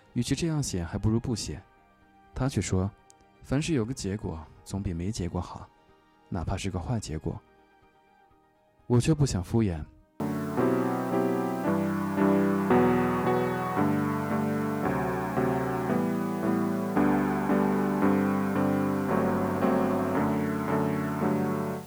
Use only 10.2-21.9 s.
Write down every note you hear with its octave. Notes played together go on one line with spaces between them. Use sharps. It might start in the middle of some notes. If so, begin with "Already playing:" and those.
Already playing: F#2 D3 A3
B2 F#3 C4 E4 G4
B2 F#3 C4 E4 G4
G2 E3 G3 D4
G2 E3 G3 D4
E2 B2 F#3 B3 F#4
E2 B2 F#3 B3 F#4
G2 D3 A3
G2 D3 A3
D2 C3 F#3
D2 C3 F#3
A2 E3 G3 B3
A2 E3 G3 B3
D2 D3 G3 B3 D4
D2 D3 G3 B3 D4
G2 D3 G3 C4
G2 D3 G3 C4
G1 G2 F#3 A3 C4
G1 G2 F#3 A3 C4
F#2 D3 A3
F#2 D3 A3
G2 D3 F#3 A3